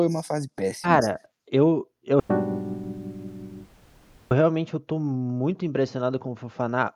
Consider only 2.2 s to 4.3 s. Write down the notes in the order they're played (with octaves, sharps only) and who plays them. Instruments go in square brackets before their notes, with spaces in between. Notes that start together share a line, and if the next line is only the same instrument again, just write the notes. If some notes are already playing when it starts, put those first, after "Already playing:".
[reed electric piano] G#2 B2 F#3 G3 D4 F#4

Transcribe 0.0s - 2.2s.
e uma fase péssima. Cara, eu, eu